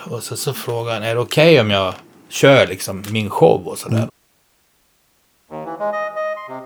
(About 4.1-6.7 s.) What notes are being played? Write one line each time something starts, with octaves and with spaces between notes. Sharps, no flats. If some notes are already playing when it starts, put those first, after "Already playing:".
D#2
E3
G#3
D#5
D#5
C6
C3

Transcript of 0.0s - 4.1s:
Och så, så frågade han, är det okej om jag kör liksom min show och sådär?